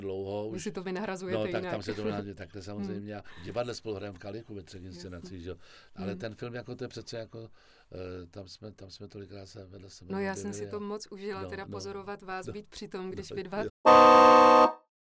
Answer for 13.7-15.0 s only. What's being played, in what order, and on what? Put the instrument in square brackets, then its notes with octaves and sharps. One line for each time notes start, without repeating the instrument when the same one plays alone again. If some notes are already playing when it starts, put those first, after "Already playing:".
[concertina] B3 D#4 C5 D#5 A5 C#6